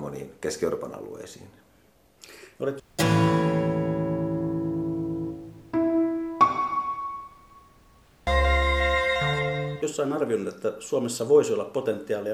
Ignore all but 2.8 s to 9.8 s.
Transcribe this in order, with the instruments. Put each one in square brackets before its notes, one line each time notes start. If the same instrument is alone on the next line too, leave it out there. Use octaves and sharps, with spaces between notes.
[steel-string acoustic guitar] D#2 A2 C#3 E3 C#5 F5
[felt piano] E4
C#6
[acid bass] C#2 [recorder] C5 [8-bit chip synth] F5 [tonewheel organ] C6 A#6
[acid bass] D3